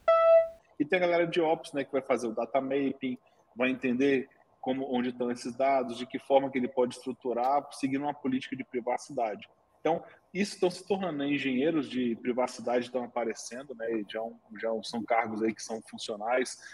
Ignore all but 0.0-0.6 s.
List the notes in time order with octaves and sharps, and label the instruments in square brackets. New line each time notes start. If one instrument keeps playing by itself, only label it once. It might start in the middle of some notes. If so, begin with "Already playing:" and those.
[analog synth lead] E5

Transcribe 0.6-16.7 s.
e tem a galera de Ops, né, que vai fazer o data mapping, vai entender como, onde estão esses dados, de que forma que ele pode estruturar, seguindo uma política de privacidade. Então, isso estão se tornando, né, engenheiros de privacidade estão aparecendo, né, já, já são cargos aí que são funcionais,